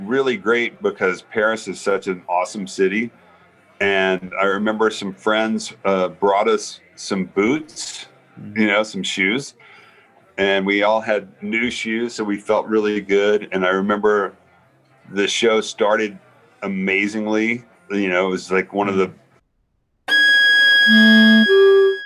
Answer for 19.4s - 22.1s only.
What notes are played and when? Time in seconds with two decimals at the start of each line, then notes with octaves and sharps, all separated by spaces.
20.08 G#6
20.87 A3
21.48 G4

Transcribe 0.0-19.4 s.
really great because Paris is such an awesome city, and I remember some friends uh, brought us some boots, you know, some shoes, and we all had new shoes, so we felt really good. And I remember the show started amazingly. You know, it was like one of the